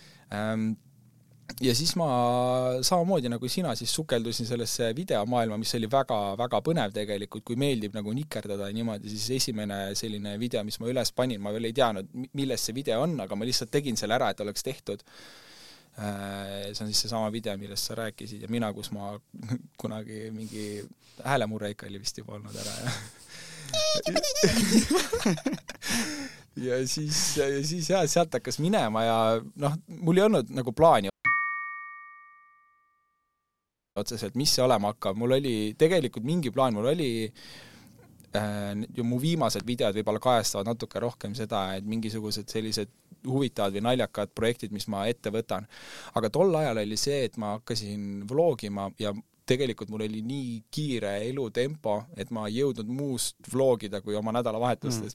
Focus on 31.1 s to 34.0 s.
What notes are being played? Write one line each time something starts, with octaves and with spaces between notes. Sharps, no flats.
D6 A#6 C#7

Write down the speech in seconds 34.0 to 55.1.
otseselt, mis see olema hakkab, mul oli tegelikult mingi plaan, mul oli äh, ju mu viimased videod võib-olla kajastavad natuke rohkem seda, et mingisugused sellised huvitavad või naljakad projektid, mis ma ette võtan. aga tol ajal oli see, et ma hakkasin vlogima ja tegelikult mul oli nii kiire elutempo, et ma ei jõudnud muust vlogida kui oma nädalavahetustest